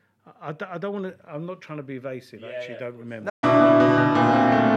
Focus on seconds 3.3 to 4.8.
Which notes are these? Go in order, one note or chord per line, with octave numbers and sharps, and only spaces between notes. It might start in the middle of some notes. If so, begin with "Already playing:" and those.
B2 D4 E4
B2
B2
B2
A#2
C4
A3